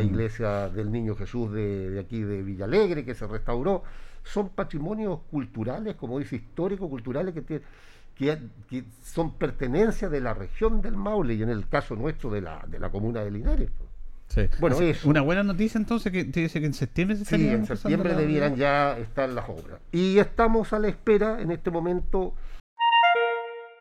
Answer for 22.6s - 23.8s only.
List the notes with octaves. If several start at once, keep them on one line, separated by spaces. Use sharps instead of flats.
A#5
A#5
F5
A#4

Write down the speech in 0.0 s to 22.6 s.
iglesia del Niño Jesús de, de aquí de Villalegre, que se restauró. Son patrimonios culturales, como dice, histórico-culturales que tienen. Que, que son pertenencia de la región del Maule y en el caso nuestro de la, de la comuna de Linares. Sí. Bueno, Así- eso. Una buena noticia entonces que te dice que en septiembre se Sí, en septiembre debieran ya estar las obras. Y estamos a la espera en este momento.